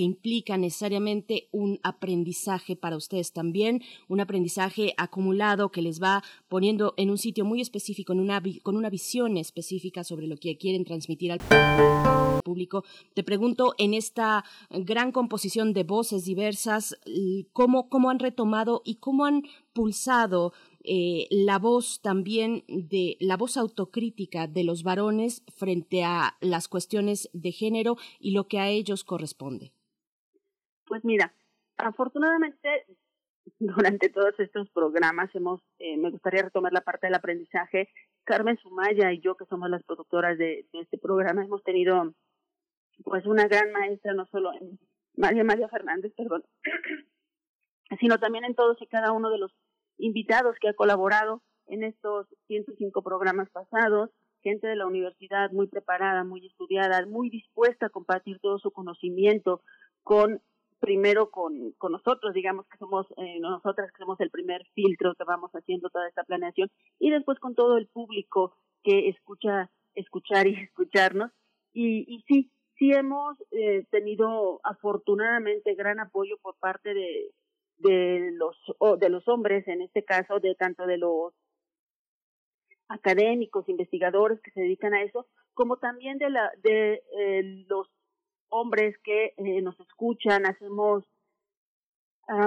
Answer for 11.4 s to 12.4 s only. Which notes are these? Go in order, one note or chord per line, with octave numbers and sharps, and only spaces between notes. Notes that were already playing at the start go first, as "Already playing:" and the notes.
D3 G5
D3
C4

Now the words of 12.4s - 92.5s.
público. Te pregunto, en esta gran composición de voces diversas, ¿cómo, cómo han retomado y cómo han pulsado eh, la voz también de la voz autocrítica de los varones frente a las cuestiones de género y lo que a ellos corresponde? Pues mira, afortunadamente durante todos estos programas hemos, eh, me gustaría retomar la parte del aprendizaje. Carmen Sumaya y yo, que somos las productoras de, este programa, hemos tenido pues una gran maestra, no solo en María María Fernández, perdón, sino también en todos y cada uno de los invitados que ha colaborado en estos 105 programas pasados, gente de la universidad muy preparada, muy estudiada, muy dispuesta a compartir todo su conocimiento con primero con, con nosotros, digamos que somos eh, nosotras que somos el primer filtro que vamos haciendo toda esta planeación y después con todo el público que escucha escuchar y escucharnos. Y, y sí sí hemos eh, tenido afortunadamente gran apoyo por parte de de los de los hombres en este caso de tanto de los académicos investigadores que se dedican a eso como también de la de eh, los hombres que eh, nos escuchan hacemos